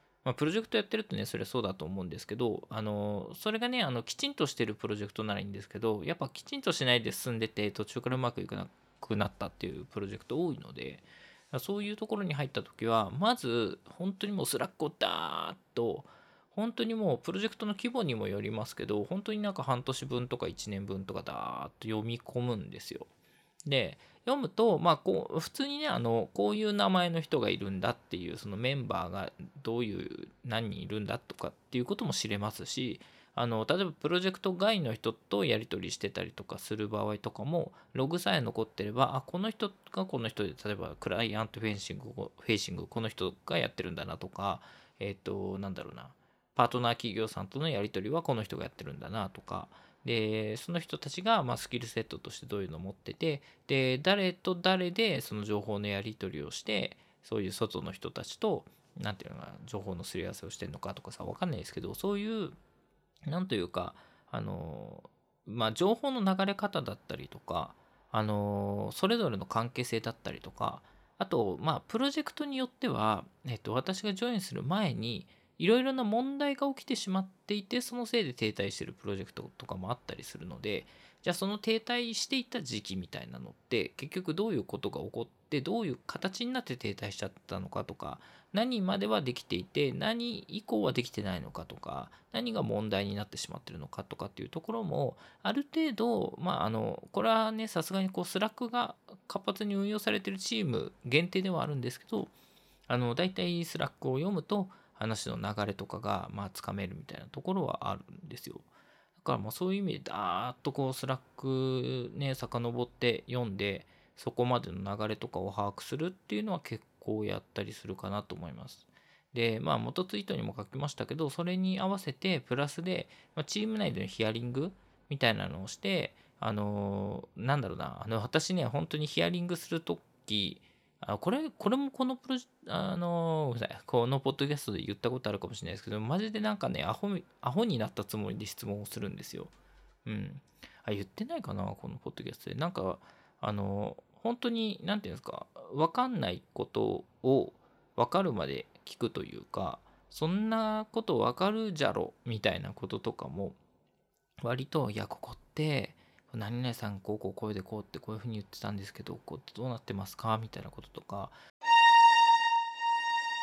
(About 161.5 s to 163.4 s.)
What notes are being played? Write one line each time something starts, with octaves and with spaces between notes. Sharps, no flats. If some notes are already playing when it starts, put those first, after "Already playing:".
A#5
A#5